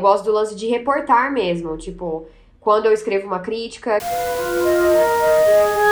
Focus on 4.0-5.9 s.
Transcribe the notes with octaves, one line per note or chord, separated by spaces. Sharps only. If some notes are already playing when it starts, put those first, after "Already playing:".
Already playing: F5
B4
F4
D#5
A#4
D#5
G#4
G#4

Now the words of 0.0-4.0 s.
gosto do lance de reportar mesmo, tipo, quando eu escrevo uma crítica,